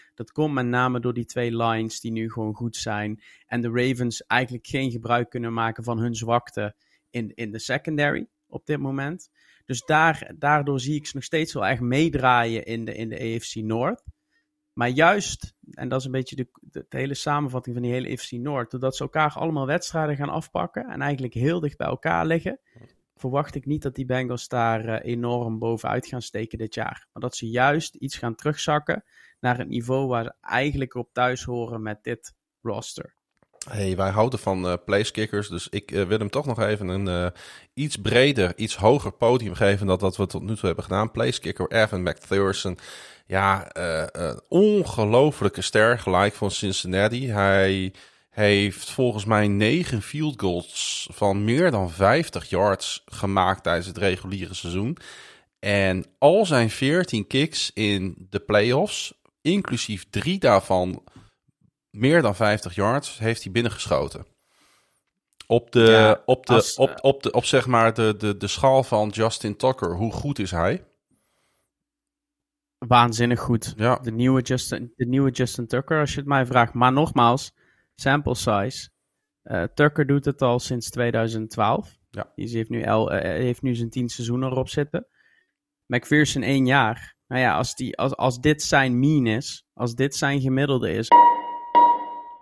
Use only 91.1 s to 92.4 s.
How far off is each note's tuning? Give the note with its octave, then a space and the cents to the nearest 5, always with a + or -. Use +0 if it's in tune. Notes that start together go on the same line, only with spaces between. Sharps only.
A#5 +45
A#5 +45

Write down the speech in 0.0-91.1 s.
Dat komt met name door die twee lines die nu gewoon goed zijn. En de Ravens eigenlijk geen gebruik kunnen maken van hun zwakte in, in de secondary op dit moment. Dus daar, daardoor zie ik ze nog steeds wel echt meedraaien in de, in de AFC North. Maar juist, en dat is een beetje de, de, hele samenvatting van die hele AFC North, doordat ze elkaar allemaal wedstrijden gaan afpakken en eigenlijk heel dicht bij elkaar liggen, verwacht ik niet dat die Bengals daar uh, enorm bovenuit gaan steken dit jaar. Maar dat ze juist iets gaan terugzakken naar het niveau waar ze eigenlijk op thuis horen met dit roster. Hey, wij houden van uh, placekickers, dus ik uh, wil hem toch nog even een iets breder, iets hoger podium geven dan dat we tot nu toe hebben gedaan. Placekicker Evan McPherson, ja, een ongelofelijke ster gelijk van Cincinnati. Hij heeft volgens mij negen field goals van meer dan 50 yards gemaakt tijdens het reguliere seizoen. En al zijn 14 kicks in de playoffs, inclusief drie daarvan meer dan 50 yards heeft hij binnengeschoten. Op de, ja, op de, als, op, op de, op zeg maar de, de, de schaal van Justin Tucker, hoe goed is hij? Waanzinnig goed. Ja. De, nieuwe Justin, de nieuwe Justin Tucker, als je het mij vraagt. Maar nogmaals, sample size. Uh, Tucker doet het al sinds 2012. Ja. Die heeft nu, el, uh, heeft nu zijn tien seizoenen erop zitten. McPherson één jaar. Nou ja, als, die, als, als dit zijn mean is, als dit zijn gemiddelde is